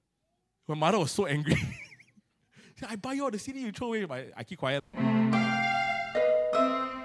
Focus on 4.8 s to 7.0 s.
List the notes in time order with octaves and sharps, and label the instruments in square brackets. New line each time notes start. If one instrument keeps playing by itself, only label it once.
[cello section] C3 A3
[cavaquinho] G4 [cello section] F5 [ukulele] G5
[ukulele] B4 D#5
[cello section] C4 [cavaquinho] E5 D#6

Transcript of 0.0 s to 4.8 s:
My mother was so angry. I buy you all the CD, you throw away. But I keep quiet.